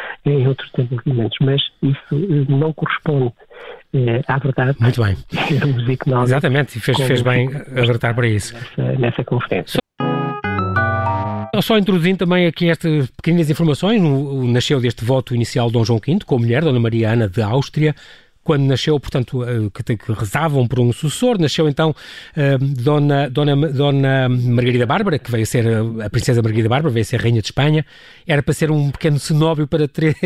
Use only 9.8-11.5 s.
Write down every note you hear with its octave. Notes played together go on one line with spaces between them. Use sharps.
C#3 E3 B3 G#4
G2 G#4 F#6
F#3 E6
A#2 E5 G5 D6 F#6
A#5
G#2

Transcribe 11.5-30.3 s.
Só, só, introduzindo também aqui estas pequenas informações, nasceu deste voto inicial de Dom João V com a mulher, Dona Maria Ana de Áustria, quando nasceu, portanto, eh, que, que rezavam por um sucessor, nasceu então uh, Dona, Dona, Dona Margarida Bárbara, que veio a ser a princesa Margarida Bárbara, veio a ser rainha de Espanha, era para ser um pequeno cenóbio para